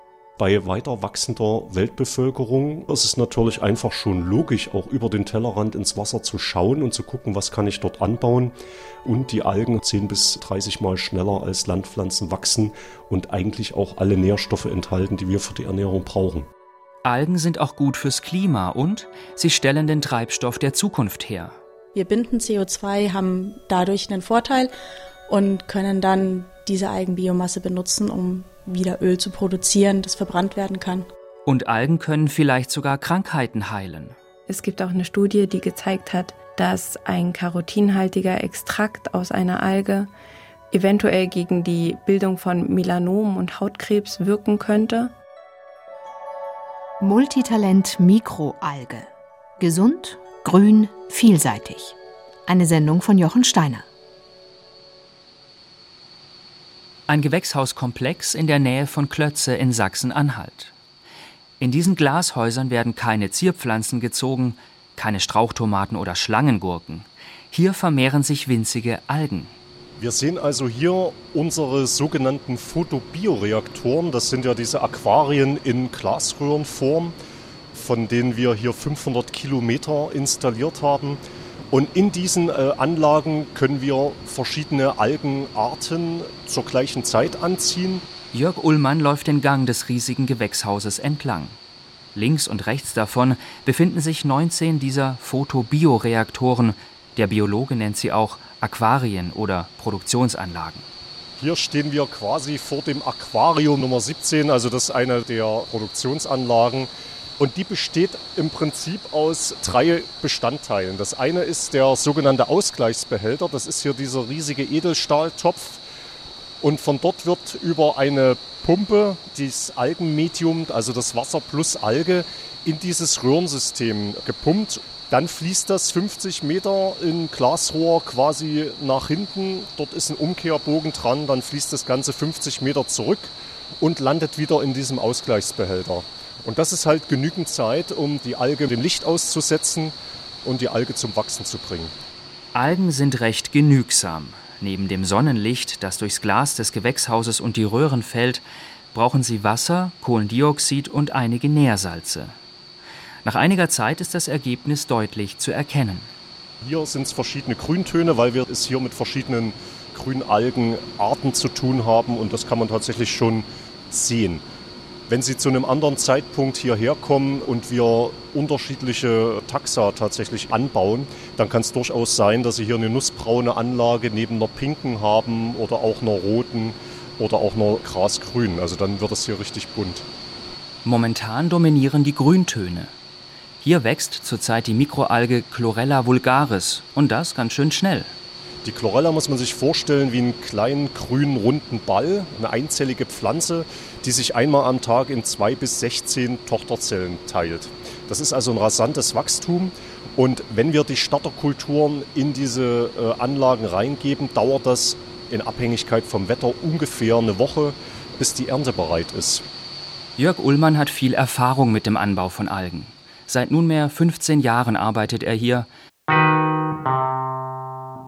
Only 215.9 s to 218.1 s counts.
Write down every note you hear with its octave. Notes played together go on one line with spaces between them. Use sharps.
D#3 F#4 B4
C3